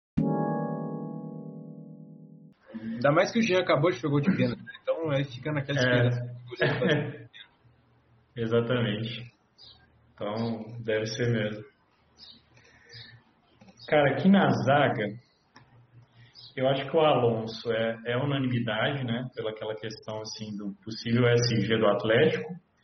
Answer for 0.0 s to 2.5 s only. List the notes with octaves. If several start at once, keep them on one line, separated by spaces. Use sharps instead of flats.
D#3 E3 G3 A3 A#3 C#4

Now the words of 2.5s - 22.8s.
Ainda mais que o Jean acabou de pegar de pênalti, né? então aí fica naquela é. Exatamente. Então, deve ser mesmo. Cara, aqui na zaga, eu acho que o Alonso é, é unanimidade, né? Pela aquela questão assim do possível SG do Atlético,